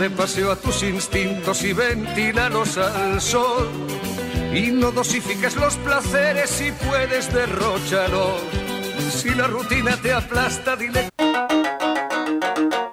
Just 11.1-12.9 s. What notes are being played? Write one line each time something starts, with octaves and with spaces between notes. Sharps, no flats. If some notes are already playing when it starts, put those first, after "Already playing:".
D#4 G4 A#4
B3
D#4 G4 A#4
C#3
F#3 B3 D#4
C#3
F#3 B3 D#4
D#3
F#3 A#3
D#3
F#3 A#3